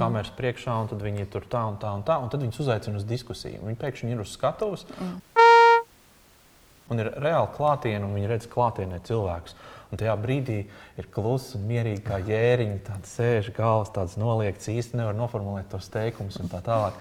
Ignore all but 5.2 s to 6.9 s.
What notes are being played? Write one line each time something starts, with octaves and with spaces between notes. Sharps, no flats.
A#4